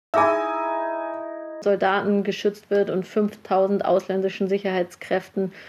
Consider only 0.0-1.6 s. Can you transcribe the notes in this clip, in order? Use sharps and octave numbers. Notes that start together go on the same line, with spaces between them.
D#4 E4 G#4 E5 G#5 E6